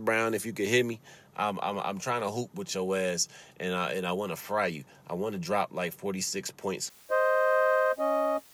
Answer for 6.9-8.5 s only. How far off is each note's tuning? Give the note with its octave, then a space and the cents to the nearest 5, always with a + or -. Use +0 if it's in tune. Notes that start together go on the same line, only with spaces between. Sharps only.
C5 +0 D#5 +0
C#4 +0 D#5 +0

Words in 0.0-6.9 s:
Brown, if you could hit me, I'm I'm, I'm trying to hoop with your ass and I and I want to fry you. I want to drop like 46 points